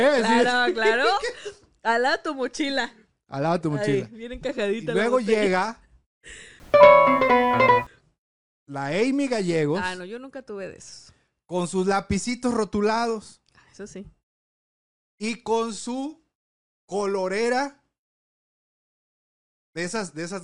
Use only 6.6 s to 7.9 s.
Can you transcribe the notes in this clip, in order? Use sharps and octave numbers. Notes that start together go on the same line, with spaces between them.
D5
E3 C#5
C4
C5
B3 B4
A#2
C5
B4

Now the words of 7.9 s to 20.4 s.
la Amy Gallegos Ah, no, yo nunca tuve de esos. con sus lapicitos rotulados Ah, Eso sí. y con su colorera de esas, de esas